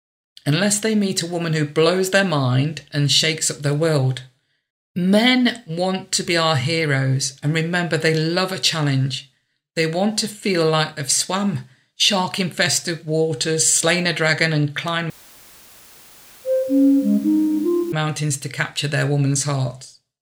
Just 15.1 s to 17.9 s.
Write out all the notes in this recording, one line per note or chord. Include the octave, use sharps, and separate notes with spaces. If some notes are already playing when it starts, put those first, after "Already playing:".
C5
C#4
G#3
D#4
F4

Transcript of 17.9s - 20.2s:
mountains to capture their woman's heart.